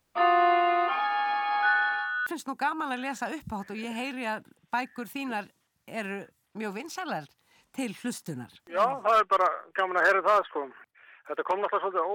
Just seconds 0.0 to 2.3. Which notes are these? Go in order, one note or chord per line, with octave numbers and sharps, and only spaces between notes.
F4 F#4 D6 D#6 A6
G#5 C#6 F6
F#6 A6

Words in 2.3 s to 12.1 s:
finnst nú gaman að lesa upphátt og ég heyri að bækur þínar eru mjög vinsalar til hlustunar. Já, það er bara gaman að heyra það sko. Þetta kom náttúrulega svolítið